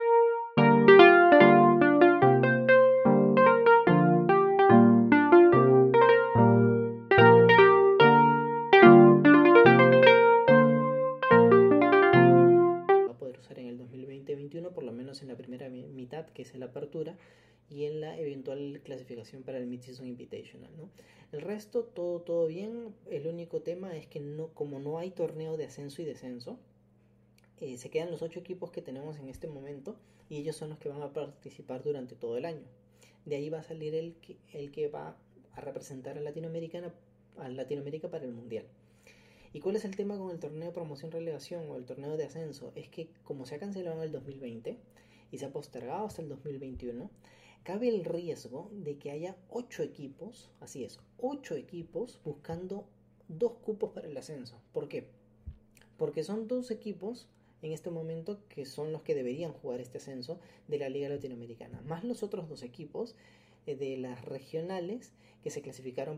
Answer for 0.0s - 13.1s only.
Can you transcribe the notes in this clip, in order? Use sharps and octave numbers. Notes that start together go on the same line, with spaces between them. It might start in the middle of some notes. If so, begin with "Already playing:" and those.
Already playing: A#4
D3 G3 A#3 A#4
G4
F4
D4
D3 G3 A#3 F4
D4
F4
C3 A#3 G4
C5
C5
D3 G3 A#3
C5
A#4
A#4
D3 F3 A#3 F4
G4
G4
A#2 G3 A#3 F4
D4
F4
C3 A#3 G4
A#4
C5
A#4
A#2 G3 A#3
G4
A#2 F3 A#3 A#4
A#4
G4
D3 A#3 A#4
G4
D3 G3 A#3 F4
D4
F4
F4
A#4
C3 F3 A#3 G4
C5
C5
C5
A#4
D3 A#3 C5
C5
A#2 F3 A#3 A#4
G4
D4
F4
G4
F4
C3 F3 A#3 F4
G4